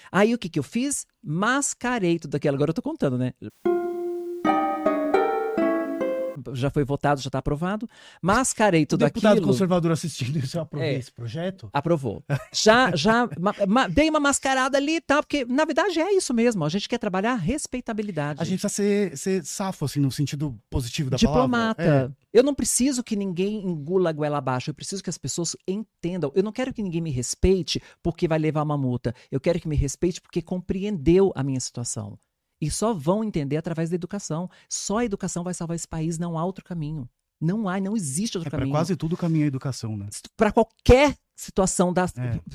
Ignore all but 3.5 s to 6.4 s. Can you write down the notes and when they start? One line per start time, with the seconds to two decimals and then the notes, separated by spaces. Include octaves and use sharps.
3.65 F4
4.45 D#4 D5 G5
4.85 D4 C#5 D#5
5.14 A4 A#4 G5
5.57 C#4 E4
6.01 C5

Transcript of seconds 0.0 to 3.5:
Aí o que, que eu fiz? Mascarei tudo aquilo. Agora eu tô contando, né?